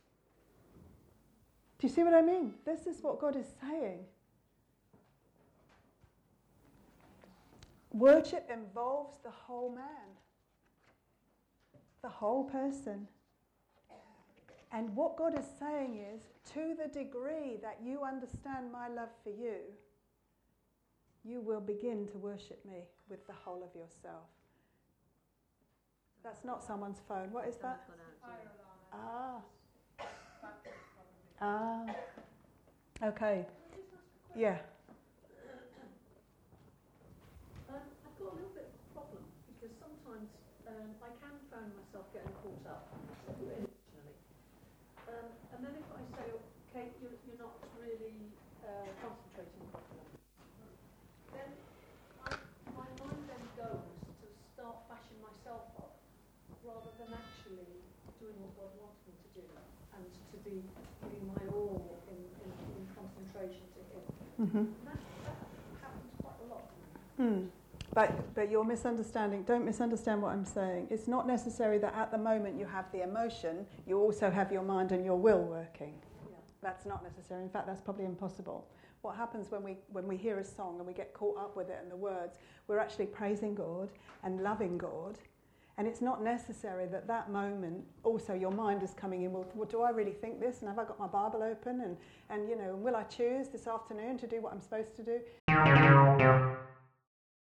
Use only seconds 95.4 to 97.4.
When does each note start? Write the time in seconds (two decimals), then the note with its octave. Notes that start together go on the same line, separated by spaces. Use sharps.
95.48 D#3
95.66 C#3
95.75 D#3
95.83 C#3
96.19 C3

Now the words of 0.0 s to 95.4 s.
Do you see what I mean? This is what God is saying. Worship involves the whole man, the whole person. And what God is saying is to the degree that you understand my love for you, you will begin to worship me with the whole of yourself. That's not someone's phone. What is that? Ah. Ah, okay. Yeah. Um, I've got a little bit of a problem because sometimes um, I can find myself getting caught up. Um, and then if I say, Kate, you're, you're not really uh, concentrating properly, then I, my mind then goes to start bashing myself up rather than actually doing what God wants me to do and to be giving my all in, in, in concentration to Him. Mm-hmm. That, that, happens quite a lot. Mm. But, but you're misunderstanding, don't misunderstand what I'm saying. It's not necessary that at the moment you have the emotion, you also have your mind and your will working. That's not necessary. In fact, that's probably impossible. What happens when we, when we hear a song and we get caught up with it and the words, we're actually praising God and loving God and it's not necessary that that moment also your mind is coming in, well, well, do I really think this? And have I got my Bible open? And, and, you know, will I choose this afternoon to do what I'm supposed to do?